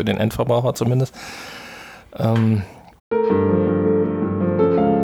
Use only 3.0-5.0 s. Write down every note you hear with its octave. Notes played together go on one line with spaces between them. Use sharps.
A3 A#4
G2
F3
G2
A3
A3
G2
F3
C#4 A4
C#2 F5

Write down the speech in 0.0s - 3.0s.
den Endverbraucher zumindest. Ähm,